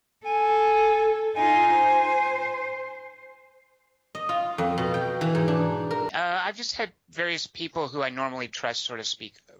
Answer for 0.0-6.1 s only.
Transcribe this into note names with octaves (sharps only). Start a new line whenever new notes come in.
A4 G#5
D#4 F4 G#5
C5
D#5
F4
F2
B2
G5
E3
G#2
D4
A#4